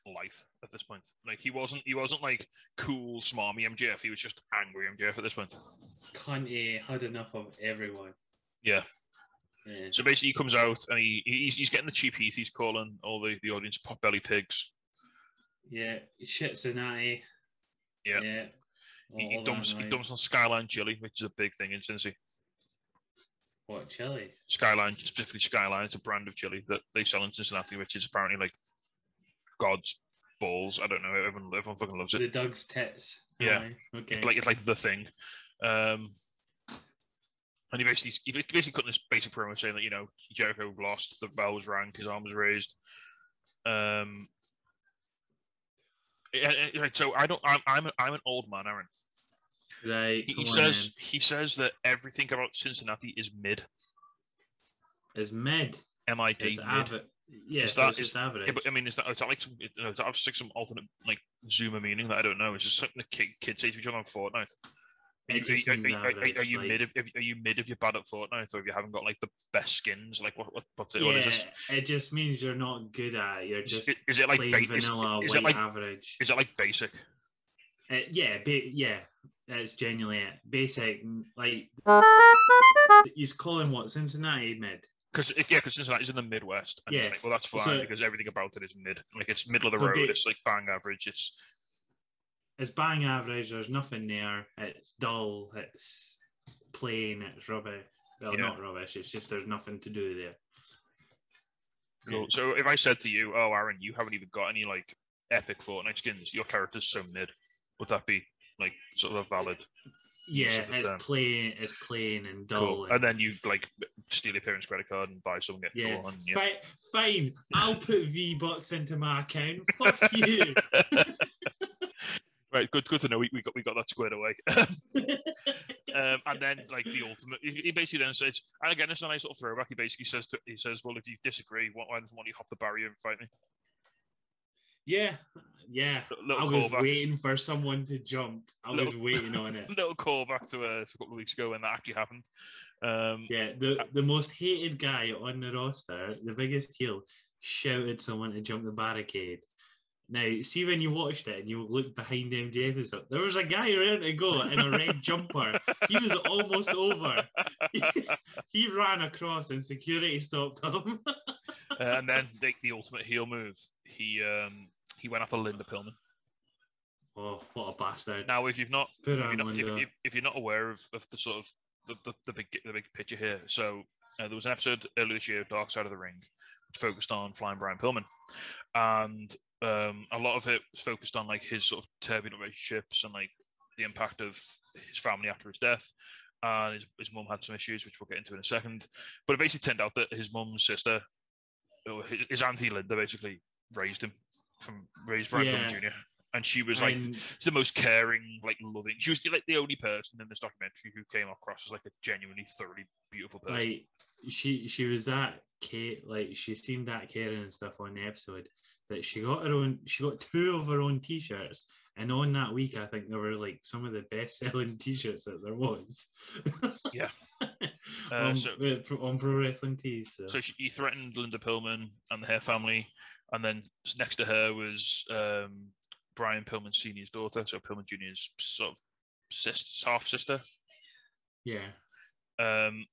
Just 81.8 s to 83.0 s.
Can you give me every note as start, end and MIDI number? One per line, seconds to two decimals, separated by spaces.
81.87 82.00 56
82.01 82.19 69
82.19 82.33 70
82.34 82.48 88
82.49 82.60 71
82.62 82.70 84
82.76 82.85 74
82.89 83.00 68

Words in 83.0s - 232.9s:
he's calling what Cincinnati mid. Because yeah, because Cincinnati's in the Midwest. And Yeah. like, well, that's fine So- because everything about it is mid. Like it's middle of the So road. ba- it's like bang average. It's It's bang average. There's nothing there. It's dull. It's plain. It's rubbish. Well, Yeah. not rubbish. It's just there's nothing to do there. Cool. So if I said to you, "Oh, Aaron, you haven't even got any like epic Fortnite skins. Your character's so mid," would that be like sort of a valid? Yeah, it's term. plain, it's plain and dull. Cool. And then you like steal your parents' credit card and buy something, Yeah. yeah. Yeah. Fi- fine, I'll put V Bucks into my account. Fuck you. Right, good, good to know. We, we got we got that squared away. um, and then like the ultimate, he he basically then says, and again, it's a nice little throwback. He basically says, to, he says, well, if you disagree, why, why don't you hop the barrier and fight me? Yeah, yeah. Little I was callback. waiting for someone to jump. I was waiting on it. Little callback to uh, a couple of weeks ago when that actually happened. Um, Yeah, the, the most hated guy on the roster, the biggest heel, shouted someone to jump the barricade. Now, see when you watched it and you looked behind MJF and stuff, there was a guy ready to go in a red jumper. He was almost over. he ran across and security stopped him. And then the, the ultimate heel move. He um, he went after Linda Pillman. oh, what a bastard. Now, if you've not, if you're not, if, if, you're not aware of, of the sort of the, the, the big the big picture here, so uh, there was an episode earlier this year, Dark Side of the Ring, which focused on Flying Brian Pillman, and um, a lot of it was focused on like his sort of turbulent relationships and like the impact of his family after his death. And his, his mum had some issues, which we'll get into in a second. But it basically turned out that his mum's sister, his, auntie Linda, basically raised him from raised Brian Yeah. Jr. And she was like the most caring, like loving. She was like the only person in this documentary who came across as like a genuinely, thoroughly beautiful person. like she she was that Kate like she seemed that caring and stuff on the episode that she got her own she got two of her own t-shirts and on that week I think there were like some of the best selling t-shirts that there was Yeah. Uh, on, so- pro- on pro wrestling tees so, so she, he threatened Linda Pillman and the her family, and then next to her was um, Brian Pillman Senior's daughter, so Pillman Junior's sort of sis, half sister. yeah Um,